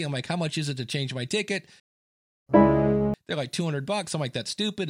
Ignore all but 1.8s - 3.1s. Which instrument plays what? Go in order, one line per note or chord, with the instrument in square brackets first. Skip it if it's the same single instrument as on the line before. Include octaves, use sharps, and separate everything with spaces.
[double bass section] C#2 G#3 [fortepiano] E4 D5 B5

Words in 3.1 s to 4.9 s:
They're like 200 bucks. I'm like, that's stupid.